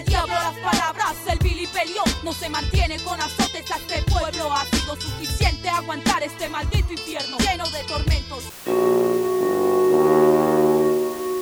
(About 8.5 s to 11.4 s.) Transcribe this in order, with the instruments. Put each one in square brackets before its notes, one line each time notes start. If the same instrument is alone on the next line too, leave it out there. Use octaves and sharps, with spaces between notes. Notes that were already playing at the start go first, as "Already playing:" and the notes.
[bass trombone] A#1 [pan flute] F#4
[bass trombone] G1
D#2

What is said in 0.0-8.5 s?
diablo las palabras, el vilipendio no se mantiene con azotes a este pueblo. Ha sido suficiente aguantar este maldito infierno lleno de tormentos,